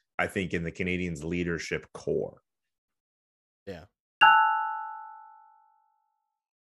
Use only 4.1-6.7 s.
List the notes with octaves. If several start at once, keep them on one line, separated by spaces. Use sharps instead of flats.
G#5 A5 E6 F#6 G#6 F7